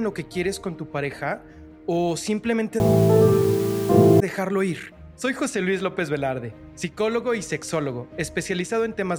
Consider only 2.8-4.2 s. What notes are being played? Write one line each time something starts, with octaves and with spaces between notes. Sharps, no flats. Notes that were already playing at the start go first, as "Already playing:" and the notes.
Already playing: A2 E3 G3
A4
A2 G3 G4
A2 E3 G3 F4